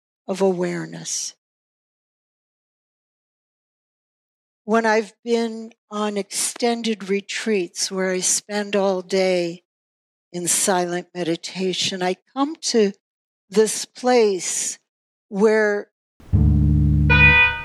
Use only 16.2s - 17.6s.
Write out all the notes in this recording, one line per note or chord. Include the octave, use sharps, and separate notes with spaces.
D2 G#2 D3
D#4 B4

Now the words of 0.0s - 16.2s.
of awareness. When I've been on extended retreats where I spend all day in silent meditation, I come to this place where